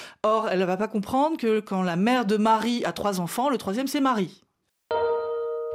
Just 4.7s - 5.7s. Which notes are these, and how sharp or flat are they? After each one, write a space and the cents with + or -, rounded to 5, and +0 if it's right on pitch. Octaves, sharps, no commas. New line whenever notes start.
A#4 +0 D#5 +0